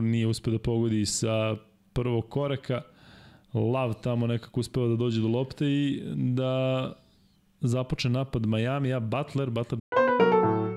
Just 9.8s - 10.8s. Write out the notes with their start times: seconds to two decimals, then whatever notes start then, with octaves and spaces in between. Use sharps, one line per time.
9.92 B4
9.96 B3 C5
10.08 B4
10.19 F#3 A#4
10.32 A4
10.43 A2